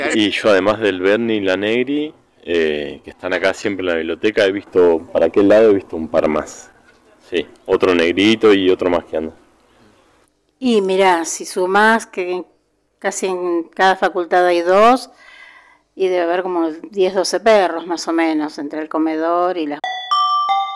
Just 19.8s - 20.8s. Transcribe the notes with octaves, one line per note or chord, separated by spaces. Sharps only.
F#5
D6
G5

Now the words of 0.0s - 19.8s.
Y yo además del Bernie y la Negri, eh, que están acá siempre en la biblioteca, he visto, para aquel lado he visto un par más. Sí, otro negrito y otro más que anda. Y mira, si sumás que casi en cada facultad hay dos, y debe haber como 10, 12 perros más o menos, entre el comedor y las